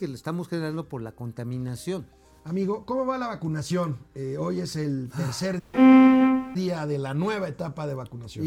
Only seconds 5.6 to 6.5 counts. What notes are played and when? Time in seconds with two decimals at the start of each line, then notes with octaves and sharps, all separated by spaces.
5.76 C4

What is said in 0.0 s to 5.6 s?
que lo estamos generando por la contaminación. Amigo, ¿cómo va la vacunación? Eh, hoy es el tercer